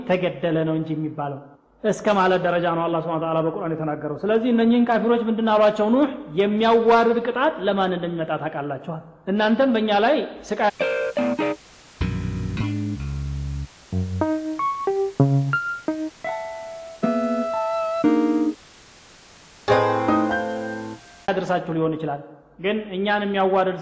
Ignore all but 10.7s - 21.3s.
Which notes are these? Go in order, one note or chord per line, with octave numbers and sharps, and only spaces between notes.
A#4 C5 D5
A2 B3 D5
D#4 G#4 D5
A#1 F#2 B2 D#3
G#2 D4
C#2
F#2
D#4
C#6
G4
C#3
F6
D#4
E5 F#5 A5
A#3 B3 G#4 E5
A5
A#3 D4 D#4 G#4
A2 C4 G#4 B4 D#5
A3 D#4 D#6
F5 G6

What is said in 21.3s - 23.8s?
አድርሳችሁ ሊሆን ይችላል። ግን እኛን የሚያዋርድ